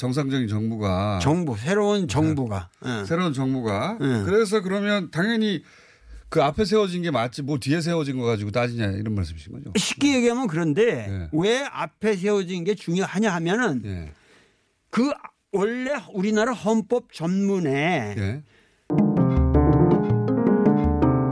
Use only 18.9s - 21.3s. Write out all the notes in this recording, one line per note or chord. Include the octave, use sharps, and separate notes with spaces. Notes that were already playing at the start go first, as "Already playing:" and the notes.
Already playing: D3 D#3 F3
G#3
C3 F3
D2
D2 D3
D#3
C3
F3
G#3 D4
A#2
C4 G#4
A#3
G3 G#3
D3 G#3
D#2
C3 D#4